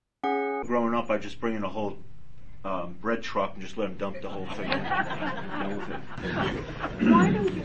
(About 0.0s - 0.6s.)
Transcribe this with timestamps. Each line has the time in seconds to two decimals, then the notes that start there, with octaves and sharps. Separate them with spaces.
0.24 C#4 G#4 F#5